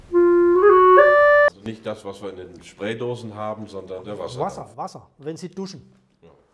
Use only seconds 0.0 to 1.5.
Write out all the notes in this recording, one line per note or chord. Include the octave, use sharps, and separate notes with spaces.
F4
F#4
G#4
F#4
D5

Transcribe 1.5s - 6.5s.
Also nicht das, was wir in den Spraydosen haben, sondern der Wasserdampf. Wasser, Wasser. Wenn Sie duschen. Ja.